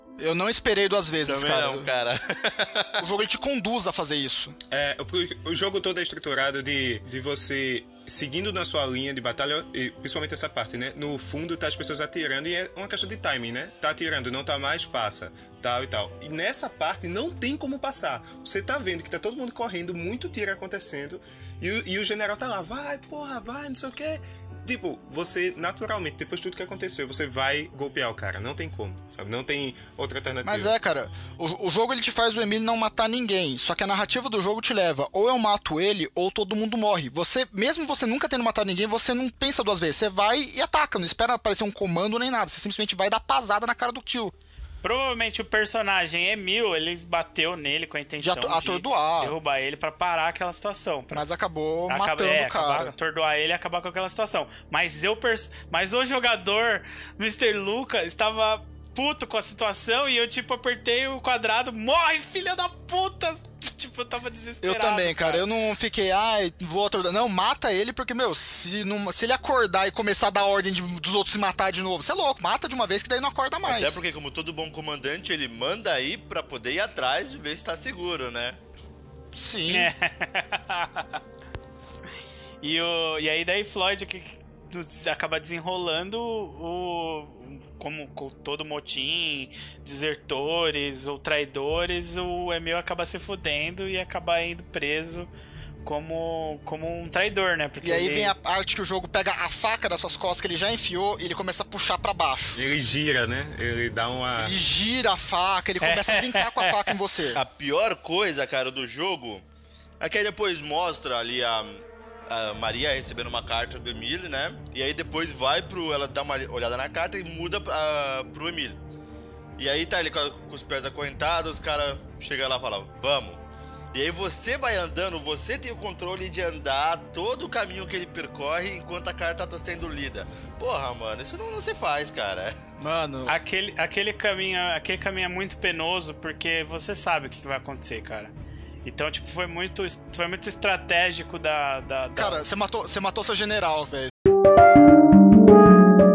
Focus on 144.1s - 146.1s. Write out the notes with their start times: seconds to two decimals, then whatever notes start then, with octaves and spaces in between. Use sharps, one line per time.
144.26 G4
144.45 D5
144.57 F5
144.76 D4
144.88 D#4
145.12 G3
145.32 A3
145.48 G#4
145.66 F#3
145.99 D5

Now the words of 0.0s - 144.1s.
eu não esperei duas vezes, Também cara. não, cara. O jogo ele te conduz a fazer isso. É, o, o jogo todo é estruturado de, de você seguindo na sua linha de batalha, e principalmente essa parte, né? No fundo tá as pessoas atirando e é uma questão de timing, né? Tá atirando, não tá mais, passa, tal e tal. E nessa parte não tem como passar. Você tá vendo que tá todo mundo correndo, muito tiro acontecendo, e e o general tá lá, vai, porra, vai, não sei o quê. Tipo, você naturalmente, depois de tudo que aconteceu, você vai golpear o cara. Não tem como, sabe? Não tem outra alternativa. Mas é, cara, o, o jogo ele te faz o Emílio não matar ninguém. Só que a narrativa do jogo te leva, ou eu mato ele, ou todo mundo morre. Você, mesmo você nunca tendo matado ninguém, você não pensa duas vezes. Você vai e ataca, não espera aparecer um comando nem nada. Você simplesmente vai dar pasada na cara do tio. Provavelmente o personagem Emil, eles bateu nele com a intenção De de atordoar. derrubar ele pra parar aquela situação. pra Mas acabou Acaba- matando é, o cara. acabar- atordoar ele e acabar com aquela situação. Mas eu pers- mas o jogador, Mr. Luca, estava puto com a situação e eu tipo apertei o quadrado, morre filha da puta! Tipo, eu tava desesperado. Eu também, cara. Eu não fiquei, ai, vou outro. Não, mata ele, porque, meu, se, não, se ele acordar e começar a dar ordem de- dos outros se matar de novo, você é louco, mata de uma vez que daí não acorda mais. Até porque, como todo bom comandante, ele manda aí pra poder ir atrás e ver se tá seguro, né? Sim. É. e, o, e aí daí Floyd que acaba desenrolando o como com todo motim, desertores ou traidores, o Emil acaba se fudendo e acaba indo preso como como um traidor, né? Porque E aí ele- vem a parte que o jogo pega a faca das suas costas que ele já enfiou e ele começa a puxar pra baixo. Ele gira, né? Ele dá uma. Ele gira a faca, ele começa a brincar com a faca em você. A pior coisa, cara, do jogo é que aí depois mostra ali a, a Maria recebendo uma carta do Emílio, né? E aí depois vai pro. Ela dá uma olhada na carta e muda pra, pro Emílio. E aí tá ele com, com os pés acorrentados, os caras chegam lá e falam, vamos. E aí você vai andando, você tem o controle de andar todo o caminho que ele percorre enquanto a carta tá sendo lida. Porra, mano, isso não, não se faz, cara. Mano, Aquele, aquele, caminho, aquele caminho é muito penoso porque você sabe o que vai acontecer, cara. Então, tipo, foi muito, foi muito estratégico da. da, da- Cara, você matou, você matou seu general, velho.